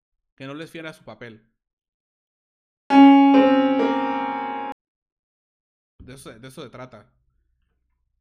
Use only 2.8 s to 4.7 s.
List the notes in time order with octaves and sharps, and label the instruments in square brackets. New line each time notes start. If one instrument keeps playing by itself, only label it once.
[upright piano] C#4
C4
A#3